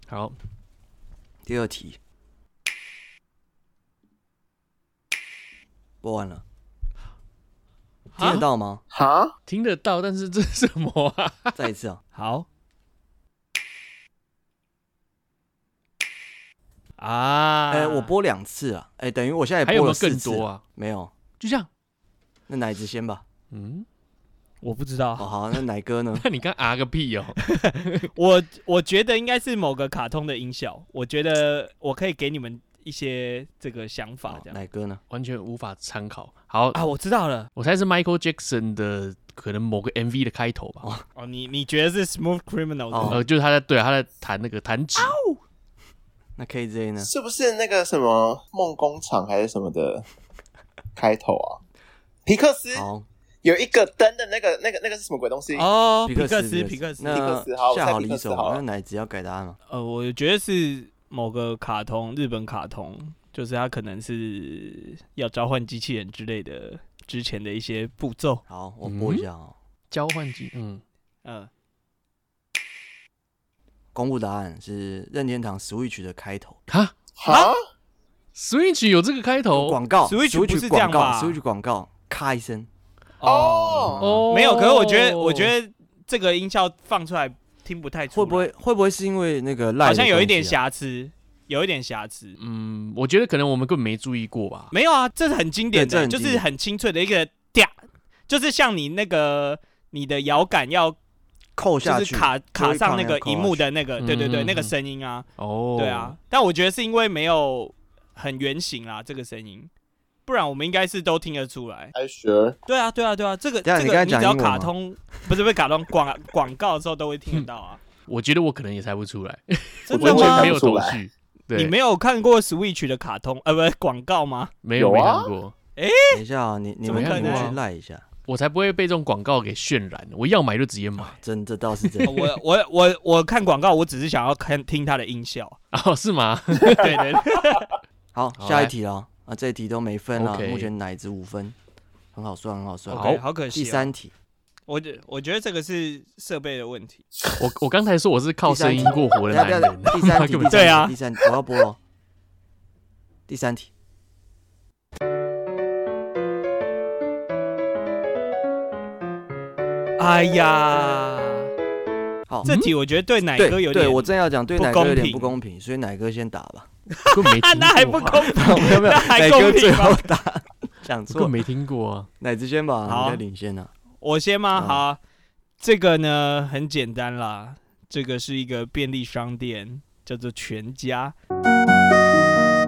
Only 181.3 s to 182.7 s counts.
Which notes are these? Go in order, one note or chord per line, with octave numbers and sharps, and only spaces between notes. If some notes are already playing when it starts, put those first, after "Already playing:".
Already playing: F#2 F#3 F#4
A#3 F#5
F#2 F#5
F#4 D#5
D#3
A#3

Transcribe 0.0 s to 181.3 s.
好，第二题，播完了，听得到吗？哈？听得到，但是这是什么啊？再一次啊， 好啊，哎，我播两次啊，哎，等于我现在也播还有没有更次多？啊？没有，就这样，那奶子先吧。嗯，我不知道哦，，好，那奶哥呢？那 你刚啊个屁哦！我我觉得应该是某个卡通的音效，我觉得我可以给你们一些这个想法，这样奶哥呢？完全无法参考。好，啊，我知道了，我猜是 Michael Jackson 的可能某个 MV 的开头吧。哦，你你觉得是 Smooth Criminal 哦呃，就是他在对啊，他在弹那个弹指。那 KJ 呢？是不是那个什么梦工厂还是什么的开头啊？皮克斯好，有一个灯的那个、那个、那个是什么鬼东西？哦，皮克克斯，皮皮克斯，皮克斯好下好离手好，那奶子要改答案吗？呃，我觉得是某个卡通，日本卡通，就是它可能是要召唤机器人之类的之前的一些步骤。好，我播一下哦。交换机，嗯，嗯，公布答案是任天堂 Switch 的开头。哈？哈？，Switch 有这个开头？广告 Switch 不是这样广告吧？Switch 广告，咔一声，哦。哦，没有，可是我觉得，我觉得这个音效放出来听不太出来，会不会会不会是因为那个赖？好像有一点瑕疵，有一点瑕疵。嗯，我觉得可能我们根本没注意过吧。没有啊，这是很经典的，就是很清脆的一个嗲，就是像你那个你的摇杆要扣下去，就是卡卡上那个荧幕的那个，对对对，嗯那个声音啊，哦，对啊。但我觉得是因为没有很圆形啦，这个声音，不然我们应该是都听得出来。I sure？对啊，对啊，对啊，这个这个你只要卡通，不是不是卡通 广广告的时候都会听得到啊。我觉得我可能也猜不出来，真的吗没？有头绪。对，你没有看过 Switch 的卡通呃，不是广告吗？没有没看过，哎等一下啊，你你们可能去赖一下，我才不会被这种广告给渲染。我要买就直接买。真这倒是真 的。我我我我看广告，我只是想要看听它的音效。哦，是吗？对对对，好，好下一题了啊，这一题都没分了目前奶子五分，很好算，很好算。OK，好可惜哦。第三题，我觉我觉得这个是设备的问题。我我刚才说我是靠声音过活的男人，第三题，对啊第三题，我要播了。第三题，哎呀，好，这题我觉得对奶对对，哥有点，我正要讲对不奶哥有点公平不公平，所以奶哥先打吧。啊 那还不公平，没有没有，那还奶哥最公平吗后打，讲错，没听过啊。奶子先吧，好你在领先呢。我先吗？嗯好，这个呢很简单啦，这个是一个便利商店，叫做全家，